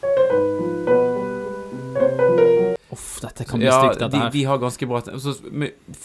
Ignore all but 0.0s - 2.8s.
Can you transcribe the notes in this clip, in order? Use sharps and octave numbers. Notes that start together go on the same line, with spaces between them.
C#5
C5
G#2 B4
F3
B2 B4
G3
G#3
C3
C#5
C3 C5
B4
F3
A#4
F#3